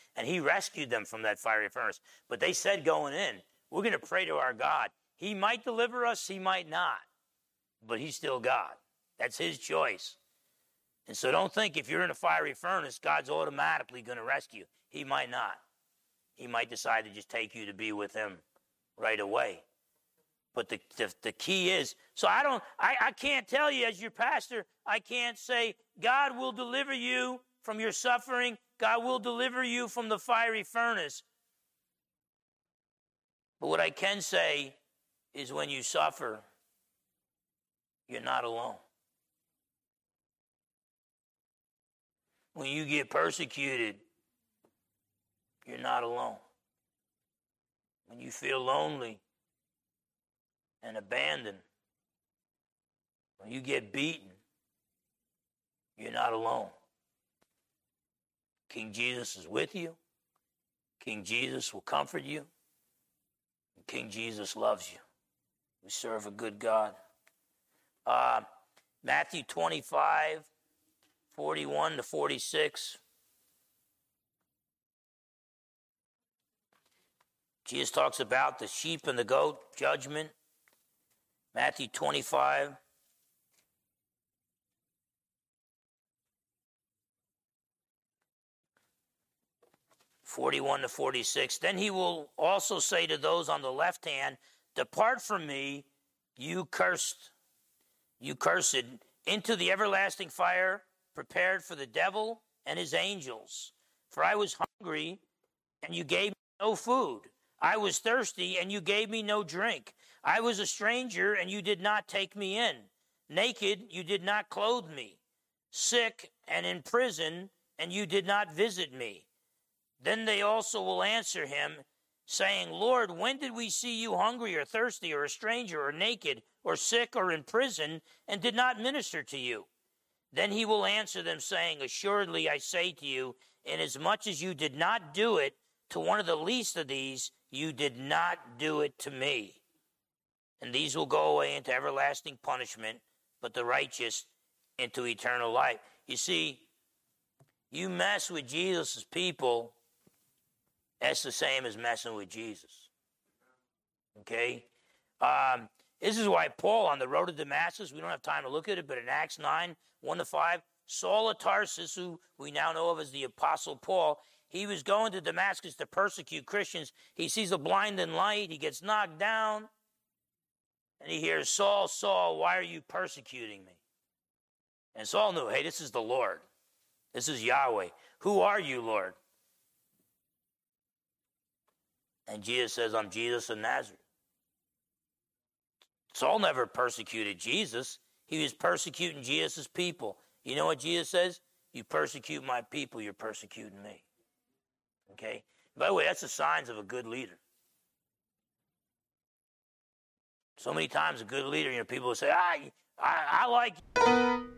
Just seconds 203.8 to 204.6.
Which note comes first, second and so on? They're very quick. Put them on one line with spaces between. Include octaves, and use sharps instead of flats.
B4 A#4 B3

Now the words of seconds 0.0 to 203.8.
And he rescued them from that fiery furnace. But they said going in, we're going to pray to our God. He might deliver us, he might not, but he's still God. That's his choice. And so don't think if you're in a fiery furnace, God's automatically going to rescue. You. He might not. He might decide to just take you to be with him right away. But the, the, the, key is so I don't I, I can't tell you as your pastor, I can't say God will deliver you from your suffering, God will deliver you from the fiery furnace. But what I can say is when you suffer, you're not alone. When you get persecuted, you're not alone. When you feel lonely and abandoned, when you get beaten, You're not alone. King Jesus is with you. King Jesus will comfort you. King Jesus loves you. We serve a good God. Uh, Matthew 25, 41 to 46. Jesus talks about the sheep and the goat judgment. Matthew 25. Forty-one to forty-six. Then he will also say to those on the left hand, "Depart from me, you cursed, you cursed, into the everlasting fire prepared for the devil and his angels. For I was hungry, and you gave me no food. I was thirsty, and you gave me no drink. I was a stranger, and you did not take me in. Naked, you did not clothe me. Sick and in prison, and you did not visit me. Then they also will answer him, saying, Lord, when did we see you hungry or thirsty or a stranger or naked or sick or in prison and did not minister to you? Then he will answer them, saying, Assuredly I say to you, inasmuch as you did not do it to one of the least of these, you did not do it to me. And these will go away into everlasting punishment, but the righteous into eternal life. You see, you mess with Jesus' people, that's the same as messing with Jesus. Okay? Um, this is why Paul on the road to Damascus, we don't have time to look at it, but in Acts 9, 1 to 5, Saul of Tarsus, who we now know of as the Apostle Paul, he was going to Damascus to persecute Christians. He sees a blinding light. He gets knocked down. And he hears, Saul, Saul, why are you persecuting me? And Saul knew, hey, this is the Lord. This is Yahweh. Who are you, Lord? And Jesus says, I'm Jesus of Nazareth. Saul never persecuted Jesus. He was persecuting Jesus' people. You know what Jesus says? You persecute my people, you're persecuting me. Okay? By the way, that's the signs of a good leader. So many times, a good leader, you know, people will say, I, I, I like